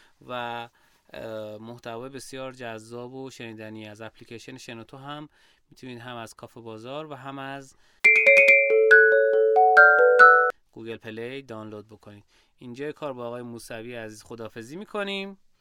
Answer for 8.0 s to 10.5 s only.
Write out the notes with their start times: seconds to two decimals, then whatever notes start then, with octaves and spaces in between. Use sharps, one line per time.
8.04 A4 C7 D7
8.16 C#7 D#7
8.26 C#5 C7 D7
8.37 C#7 D#7
8.48 C#5 C7 D7
8.70 A4
8.91 A4 F#6 G#6
9.12 C#5
9.33 A4
9.56 F#5
9.77 D5 F6 G6
9.99 B4
10.19 F#5 E6 F#6